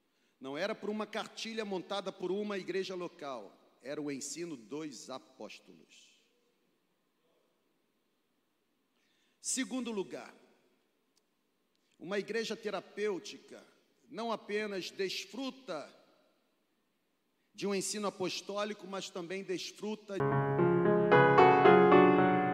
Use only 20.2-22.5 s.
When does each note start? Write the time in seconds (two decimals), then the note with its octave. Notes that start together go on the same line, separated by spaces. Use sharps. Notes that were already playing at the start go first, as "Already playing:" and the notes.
Already playing: C#3 G#3
20.32 C#3
20.58 F3
20.85 G#3
21.12 C#3 G#4 B4
21.38 C#3 F#4 A4
21.65 F#3 F4 G#4
21.91 F#3 D4 F#4
22.18 F#3